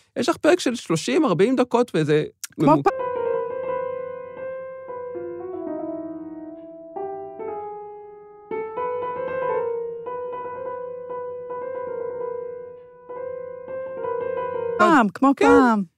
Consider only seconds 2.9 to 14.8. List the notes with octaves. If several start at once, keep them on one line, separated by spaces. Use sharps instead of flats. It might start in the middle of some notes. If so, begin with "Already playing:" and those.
Already playing: C5
B4
A#4
C5
B4
C5
C5
B4
C5
B4
F4
F#4
E4
D#4
E4
G4
A4
G#4
A4
B4
B4
C5
C5
B4
A4
A#4
B4
B4
B4
C5
B4
B4
B4
C5
B4
A#4
B4
A#4
B4
B4
C5
C5
C5
A#4
B4
C5
B4
A#4